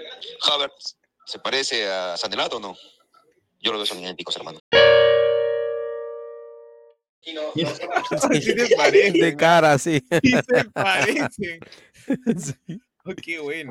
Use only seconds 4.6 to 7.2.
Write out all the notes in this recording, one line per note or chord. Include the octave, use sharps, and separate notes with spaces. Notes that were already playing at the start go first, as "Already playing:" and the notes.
A#4 C#5 D5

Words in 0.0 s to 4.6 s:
Havertz, ¿se parece a Sanelato o no? Yo lo veo son idénticos, hermano.